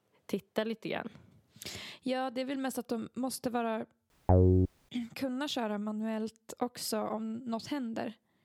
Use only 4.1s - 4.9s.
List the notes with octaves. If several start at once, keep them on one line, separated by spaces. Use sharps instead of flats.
F#2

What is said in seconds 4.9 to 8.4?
kunna köra manuellt också om något händer.